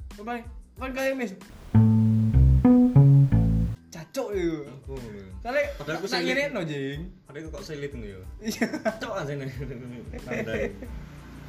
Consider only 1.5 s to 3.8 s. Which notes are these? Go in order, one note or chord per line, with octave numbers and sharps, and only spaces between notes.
A2
C2
B3
C#3
A1